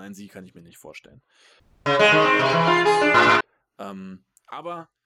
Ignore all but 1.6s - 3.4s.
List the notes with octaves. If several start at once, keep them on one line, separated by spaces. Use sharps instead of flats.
C#3
G#3
D#3
C4
C3
E3
F4
G#4
D4
A2
A2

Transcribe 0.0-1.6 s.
Nein, sie kann ich mir nicht vorstellen.